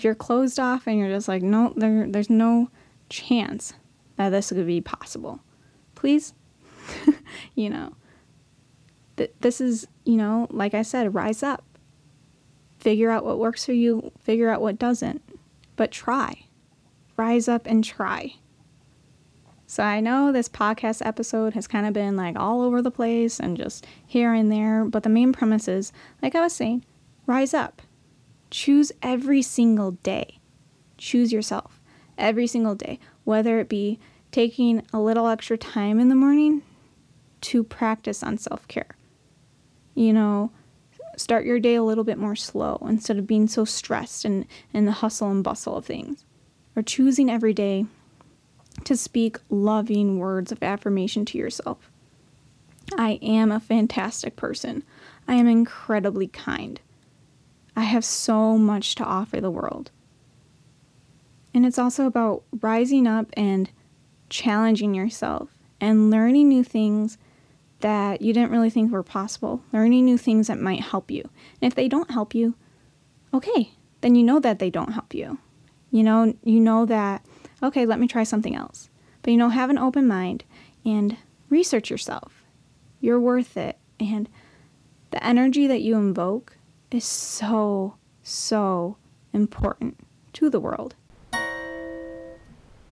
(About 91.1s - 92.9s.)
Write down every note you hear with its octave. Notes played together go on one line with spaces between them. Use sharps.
E4 C5 D5 F#5 A#5 C#6